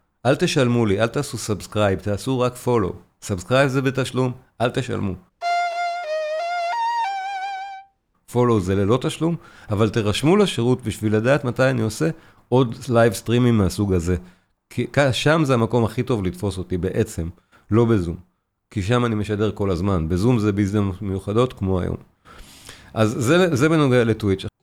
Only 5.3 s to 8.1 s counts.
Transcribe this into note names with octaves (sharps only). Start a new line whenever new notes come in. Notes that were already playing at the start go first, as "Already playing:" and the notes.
F5
F5
D#5
F5
A#5
G5